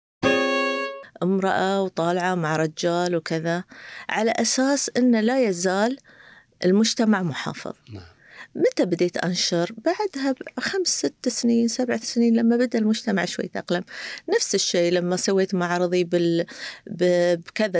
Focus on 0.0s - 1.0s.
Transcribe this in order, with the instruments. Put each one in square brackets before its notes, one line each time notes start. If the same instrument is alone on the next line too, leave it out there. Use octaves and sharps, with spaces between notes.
[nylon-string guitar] C4 F4 [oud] G#4 D5 [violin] C#5